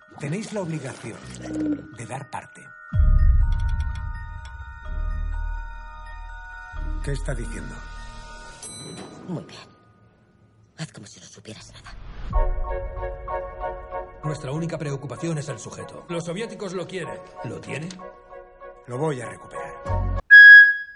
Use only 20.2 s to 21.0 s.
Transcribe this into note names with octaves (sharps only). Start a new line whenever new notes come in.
G#6